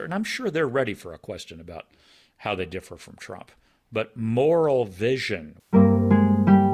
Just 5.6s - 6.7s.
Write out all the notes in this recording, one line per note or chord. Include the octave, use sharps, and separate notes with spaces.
G2 G3 A#3 C4 A#4
G#3 G#4
G3 G4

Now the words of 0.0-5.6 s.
And I'm sure they're ready for a question about how they differ from Trump. But moral vision